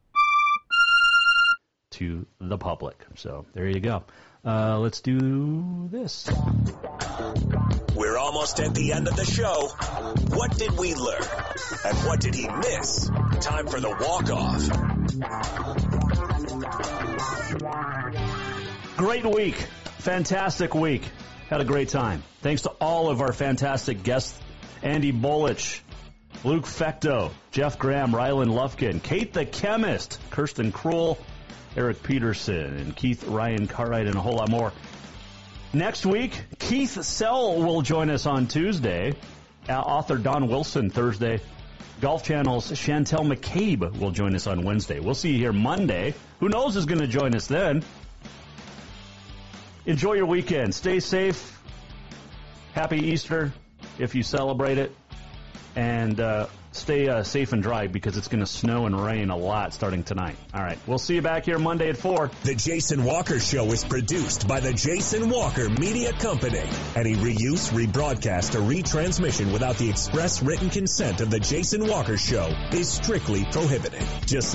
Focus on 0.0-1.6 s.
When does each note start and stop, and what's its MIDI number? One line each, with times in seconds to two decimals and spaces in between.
0.15 0.55 86
0.71 1.51 89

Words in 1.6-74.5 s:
to the public. So there you go. Uh, let's do this. We're almost at the end of the show. What did we learn? And what did he miss? Time for the walk-off. Great week. Fantastic week. Had a great time. Thanks to all of our fantastic guests Andy Bolich, Luke Fecteau, Jeff Graham, Rylan Lufkin, Kate the Chemist, Kirsten Kroll, Eric Peterson, and Keith Ryan Cartwright, and a whole lot more. Next week, Keith Sell will join us on Tuesday. Uh, author Don Wilson Thursday. Golf Channel's Chantel McCabe will join us on Wednesday. We'll see you here Monday. Who knows who's going to join us then? Enjoy your weekend. Stay safe. Happy Easter if you celebrate it. And uh, stay uh, safe and dry because it's going to snow and rain a lot starting tonight. All right. We'll see you back here Monday at 4. The Jason Walker Show is produced by the Jason Walker Media Company. Any reuse, rebroadcast, or retransmission without the express written consent of the Jason Walker Show is strictly prohibited. Just